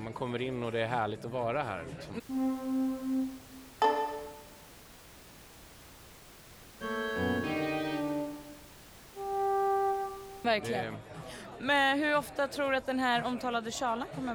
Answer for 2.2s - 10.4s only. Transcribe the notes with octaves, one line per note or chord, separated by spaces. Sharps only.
C4
D4 A4
A3 A#3 C#5 G6
F#2 A#2 B3
D3 D#3 D#4 G4
D4
G4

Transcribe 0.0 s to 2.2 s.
man kommer in och det är härligt att vara här. Liksom.